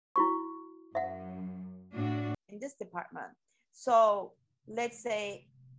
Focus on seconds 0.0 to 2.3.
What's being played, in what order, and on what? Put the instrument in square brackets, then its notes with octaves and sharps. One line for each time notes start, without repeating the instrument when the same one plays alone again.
[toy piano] E4 F#4 C#6
[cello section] F#2 [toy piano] E5 F#5
[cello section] A2 D4 F#4